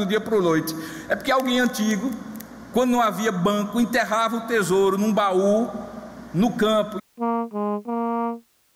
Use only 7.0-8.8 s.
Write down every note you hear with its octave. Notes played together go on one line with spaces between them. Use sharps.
A#3
G#3
A#3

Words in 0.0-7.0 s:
dia para o noite. É porque alguém antigo, quando não havia banco, enterrava o tesouro num baú no campo.